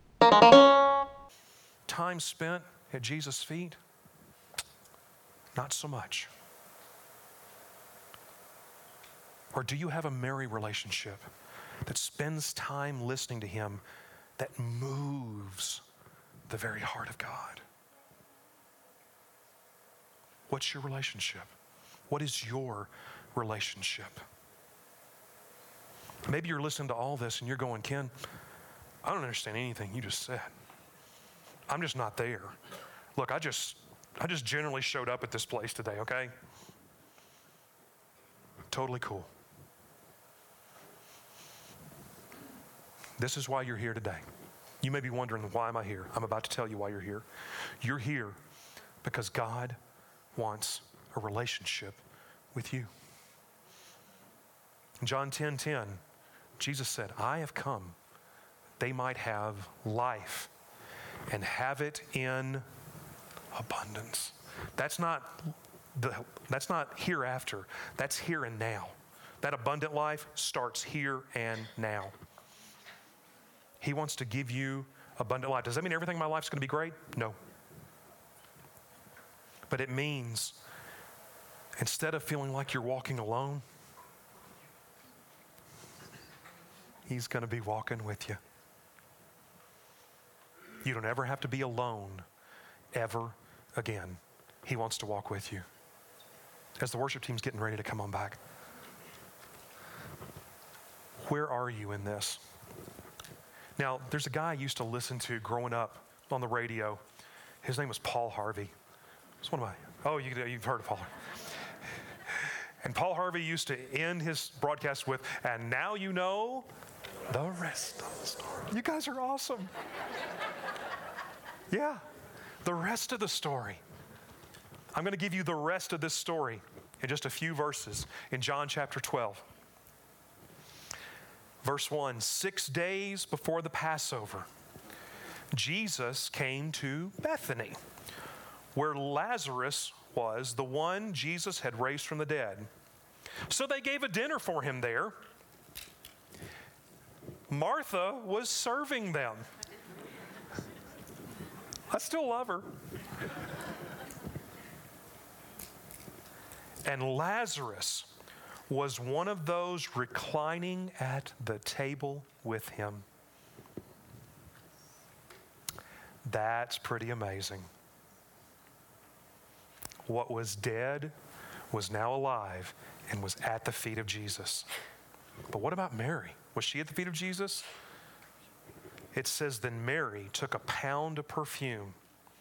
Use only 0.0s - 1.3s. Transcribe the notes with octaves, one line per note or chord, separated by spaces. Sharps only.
A#3
G#3
A#3
C#4